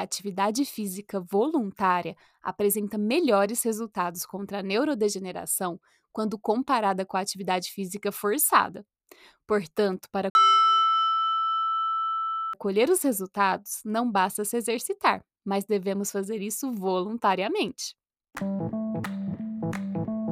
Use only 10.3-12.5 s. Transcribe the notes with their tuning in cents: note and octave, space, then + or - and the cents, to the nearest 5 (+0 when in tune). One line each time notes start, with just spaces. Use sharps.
E6 +5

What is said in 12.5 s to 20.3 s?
colher os resultados, não basta se exercitar, mas devemos fazer isso voluntariamente.